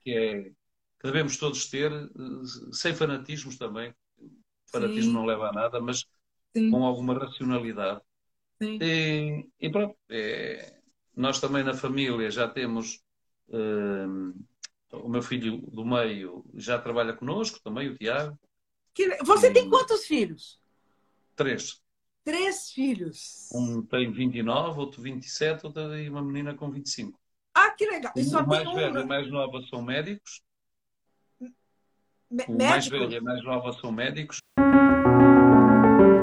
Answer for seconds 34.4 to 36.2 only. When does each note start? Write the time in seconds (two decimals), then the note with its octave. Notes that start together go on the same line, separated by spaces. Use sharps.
34.58 C#4
34.73 C#4
34.89 C#4
35.05 B2
35.20 C#4
35.37 B2
35.52 A3
35.68 C#4
35.84 A4
35.99 G3